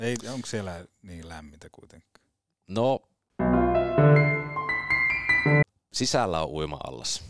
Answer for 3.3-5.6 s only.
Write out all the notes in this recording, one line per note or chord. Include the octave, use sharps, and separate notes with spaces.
B1
F4
E5
D3
C7
C6
B6
C7
D7
B6
D3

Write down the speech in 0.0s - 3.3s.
Ei, onko siellä niin lämmintä kuitenkin? No,